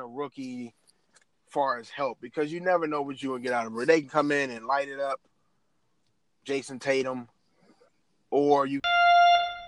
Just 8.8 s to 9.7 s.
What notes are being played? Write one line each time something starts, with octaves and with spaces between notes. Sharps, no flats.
F5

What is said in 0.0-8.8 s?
a rookie far as help because you never know what you will get out of it. They can come in and light it up, Jayson Tatum, or you